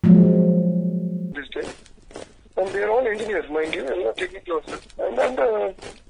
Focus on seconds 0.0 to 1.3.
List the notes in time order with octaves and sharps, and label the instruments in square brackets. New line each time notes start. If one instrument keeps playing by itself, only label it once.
[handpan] F3 F#3 G#3 A#3